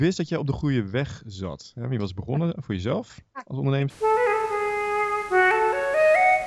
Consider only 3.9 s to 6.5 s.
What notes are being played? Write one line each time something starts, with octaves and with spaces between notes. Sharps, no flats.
A4
B4
G#4
A4
G#4
F#4
A4
C#5
D#5
F#5